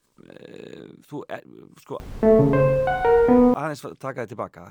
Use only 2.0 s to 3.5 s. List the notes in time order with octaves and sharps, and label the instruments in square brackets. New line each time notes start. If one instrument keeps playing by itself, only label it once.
[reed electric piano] A3
C#3
C5
F#5
A#4
B3